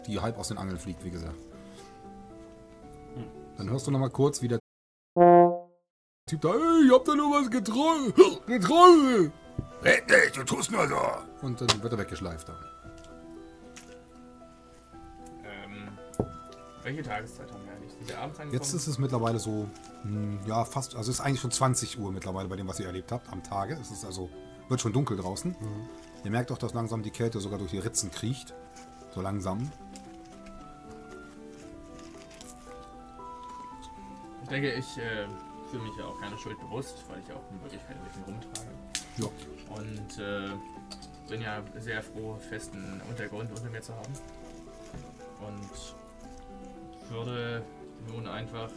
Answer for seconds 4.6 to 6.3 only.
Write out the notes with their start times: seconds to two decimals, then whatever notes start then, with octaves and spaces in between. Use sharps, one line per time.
5.18 F3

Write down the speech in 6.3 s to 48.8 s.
Typ da, ey, ich hab da nur was getrunken. Getrunken. Red nicht, du tust nur so. Und dann wird er weggeschleift. Da. Ähm, welche Tageszeit haben wir Jetzt ist es mittlerweile so, hm, ja, fast, also es ist eigentlich schon 20 Uhr mittlerweile bei dem, was ihr erlebt habt, am Tage. Es ist also, wird schon dunkel draußen. Ihr merkt auch, dass langsam die Kälte sogar durch die Ritzen kriecht. So langsam. Ich denke, ich äh, fühle mich ja auch keine Schuld bewusst, weil ich auch wirklich keine Mittel rumtrage. Ja. Und äh, bin ja sehr froh, festen Untergrund unter mir zu haben. Und würde nun einfach